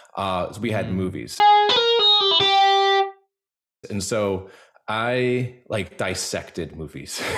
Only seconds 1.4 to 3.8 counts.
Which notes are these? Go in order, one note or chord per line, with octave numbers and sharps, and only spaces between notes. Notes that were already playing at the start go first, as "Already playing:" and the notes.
Already playing: G#4
B4
A#4
G#4
G4
E4
G4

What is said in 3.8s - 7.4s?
And so I like dissected movies.